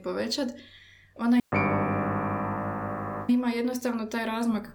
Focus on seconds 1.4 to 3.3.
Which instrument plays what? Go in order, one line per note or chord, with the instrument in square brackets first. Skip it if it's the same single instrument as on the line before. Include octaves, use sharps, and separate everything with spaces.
[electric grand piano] G#1 G2 C#7 D7